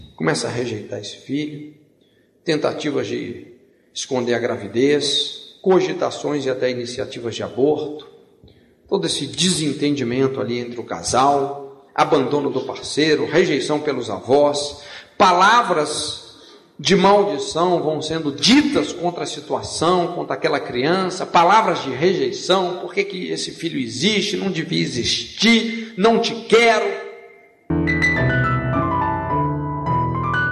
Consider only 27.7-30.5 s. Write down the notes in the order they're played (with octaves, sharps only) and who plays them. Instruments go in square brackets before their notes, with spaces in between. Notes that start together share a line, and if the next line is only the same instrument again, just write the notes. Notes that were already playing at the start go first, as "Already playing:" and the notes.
Already playing: [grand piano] E2 D3
B6
B6
C2 B2 A6
F#6
E6
F#2 E3 D6
C6
B5
A5
D2 D3 B5
E2 B2 B5
C6
D6
F#6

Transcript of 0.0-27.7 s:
começa a rejeitar esse filho, tentativas de esconder a gravidez, cogitações e até iniciativas de aborto, todo esse desentendimento ali entre o casal, abandono do parceiro, rejeição pelos avós, palavras de maldição vão sendo ditas contra a situação, contra aquela criança, palavras de rejeição, por que, que esse filho existe, não devia existir, não te quero.